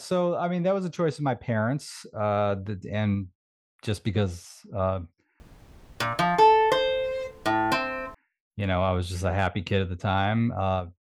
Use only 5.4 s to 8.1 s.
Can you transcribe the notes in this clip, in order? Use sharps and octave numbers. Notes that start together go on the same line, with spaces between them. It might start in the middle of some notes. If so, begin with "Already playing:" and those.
A#2
F3
A4
C5
A2
C4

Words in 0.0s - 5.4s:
So, I mean, that was a choice of my parents, uh, and just because, uh,